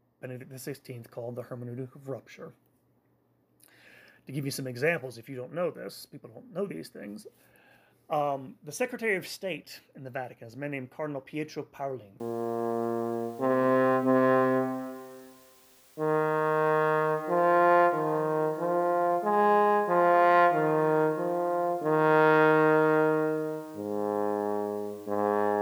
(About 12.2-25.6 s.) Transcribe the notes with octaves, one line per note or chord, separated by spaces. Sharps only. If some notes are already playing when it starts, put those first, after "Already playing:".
Already playing: A#2
C3
C3
D#3
F3
D#3
F3
G#3
F3
D#3
F3
D#3
G#2
G#2